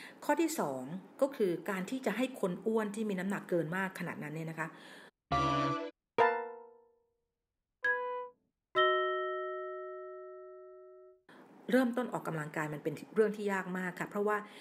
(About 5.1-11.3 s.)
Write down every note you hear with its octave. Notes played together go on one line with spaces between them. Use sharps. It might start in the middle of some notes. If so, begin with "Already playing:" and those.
D2 C#3 D4 E4 B4 F5 D6 B6
A#4 B4 F5 A5
B4 G#6
F#4 D#5 E6 A#6 G7